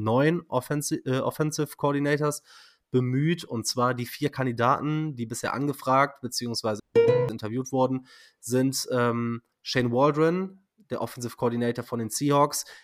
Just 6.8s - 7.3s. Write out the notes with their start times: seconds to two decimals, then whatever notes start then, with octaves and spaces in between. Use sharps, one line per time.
6.95 A#4
7.07 C3 D#3 B4